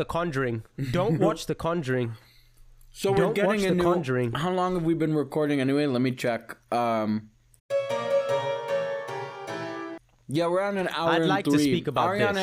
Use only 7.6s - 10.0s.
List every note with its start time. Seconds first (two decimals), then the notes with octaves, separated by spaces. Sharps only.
7.70 C#5 E5
7.89 F3 A#3 A#4 D5
8.10 C#5 E5
8.29 C#3 A#4 D5
8.68 E3 A3 A4 C#5
9.08 C#3 G4 A#4
9.47 E3 A3 E4 G4